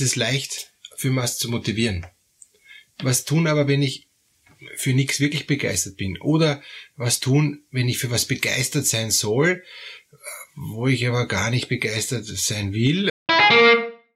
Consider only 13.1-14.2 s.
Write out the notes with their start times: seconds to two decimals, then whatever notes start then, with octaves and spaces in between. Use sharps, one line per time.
13.29 E4
13.40 G#4
13.50 A#3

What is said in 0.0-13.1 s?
es leicht, für was zu motivieren. Was tun aber, wenn ich für nichts wirklich begeistert bin? Oder was tun, wenn ich für was begeistert sein soll, wo ich aber gar nicht begeistert sein will